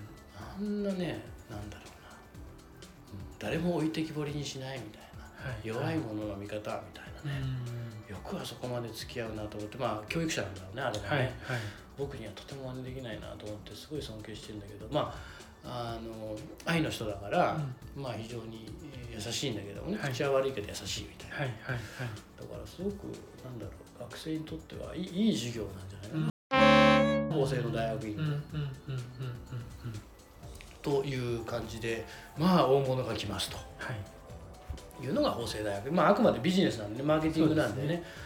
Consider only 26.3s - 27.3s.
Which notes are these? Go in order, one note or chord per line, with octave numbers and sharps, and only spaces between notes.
D2 C4 C#5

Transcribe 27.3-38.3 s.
法政の大学院で、うんうんうんうんうんうん。という感じでまあ大物が来ますと。はいいうのが法政大学。まああくまでビジネスなんでマーケティングなんでね。